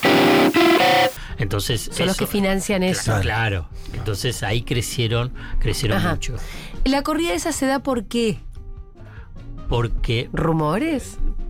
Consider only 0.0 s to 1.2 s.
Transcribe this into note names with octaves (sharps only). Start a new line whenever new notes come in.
B3 C#4 D#4 F4 G4
E4 F4
C5 C#5 F#5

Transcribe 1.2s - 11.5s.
Entonces, Son los eso- que financian eso. Claro, claro. Entonces ahí crecieron, crecieron Ajá. mucho. La corrida esa se da por qué? Porque ¿Rumores?